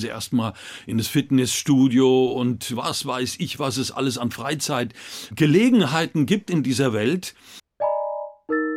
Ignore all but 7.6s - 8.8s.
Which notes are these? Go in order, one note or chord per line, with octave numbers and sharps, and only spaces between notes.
D5 D#5 G#5 A#5 B5
D#4 A#4 E6 A6